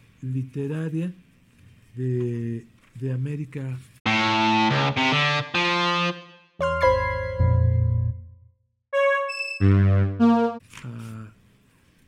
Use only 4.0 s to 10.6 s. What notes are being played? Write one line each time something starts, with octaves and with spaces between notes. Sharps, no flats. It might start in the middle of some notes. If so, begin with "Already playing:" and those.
A2
C#2
C3
D3
F3
E2 C#5 C6 F6
G#1 C5 B5 G#6 C7
A1 F2 A#2
C#5
E7
G2
A#3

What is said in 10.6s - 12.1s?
a,